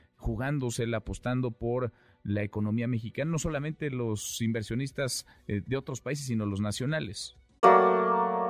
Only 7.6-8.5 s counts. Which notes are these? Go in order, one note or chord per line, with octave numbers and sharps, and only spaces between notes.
F#3 A3 A#3 D5